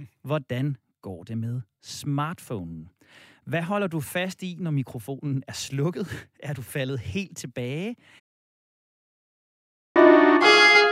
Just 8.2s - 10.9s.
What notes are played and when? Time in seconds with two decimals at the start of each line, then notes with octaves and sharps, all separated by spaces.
9.96 D4 D#4 F4 F#4 D#5 E5
10.42 G#4 F5 C#6 D6